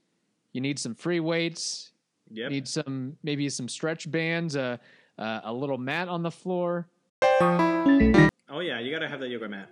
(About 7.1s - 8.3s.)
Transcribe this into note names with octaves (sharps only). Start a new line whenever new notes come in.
C5 D5 G5
F3 G5 C#6 D#6
E4 B5
C#4 A6
B1 A3 B6
D#3 G3 D#4 F4 A#6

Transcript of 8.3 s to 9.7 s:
Oh yeah, you got to have that yoga mat.